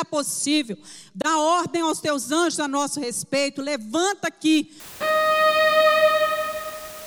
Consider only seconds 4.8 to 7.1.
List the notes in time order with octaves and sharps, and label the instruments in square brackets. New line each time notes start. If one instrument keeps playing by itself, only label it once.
[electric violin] D#5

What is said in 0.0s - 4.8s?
possível. Dá ordem aos teus anjos a nosso respeito. Levanta aqui